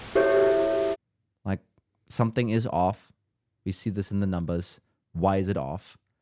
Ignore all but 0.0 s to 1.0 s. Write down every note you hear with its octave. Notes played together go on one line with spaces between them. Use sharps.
E4 F#4 G4 A4 C#5 E5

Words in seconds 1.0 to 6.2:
like something is off. We see this in the numbers. Why is it off?